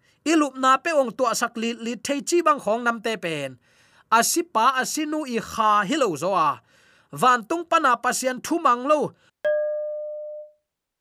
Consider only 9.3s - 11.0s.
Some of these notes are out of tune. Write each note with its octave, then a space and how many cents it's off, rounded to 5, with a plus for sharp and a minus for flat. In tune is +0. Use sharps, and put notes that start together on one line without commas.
D5 +45